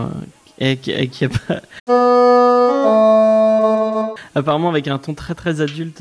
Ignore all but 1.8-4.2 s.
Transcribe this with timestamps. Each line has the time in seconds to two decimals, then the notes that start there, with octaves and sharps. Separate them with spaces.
1.88 B3
2.68 C#4
2.83 A3
3.62 A3
3.79 A3
3.94 A3